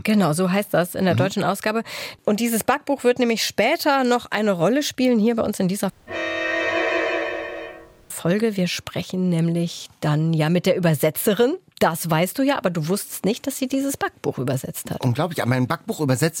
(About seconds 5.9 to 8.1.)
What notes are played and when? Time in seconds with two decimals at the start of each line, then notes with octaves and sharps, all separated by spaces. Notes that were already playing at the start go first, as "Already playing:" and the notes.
6.08 E4 F#4 A#4 C5 D5 D#5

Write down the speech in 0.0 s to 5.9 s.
Genau, so heißt das in der deutschen Ausgabe. Und dieses Backbuch wird nämlich später noch eine Rolle spielen hier bei uns in dieser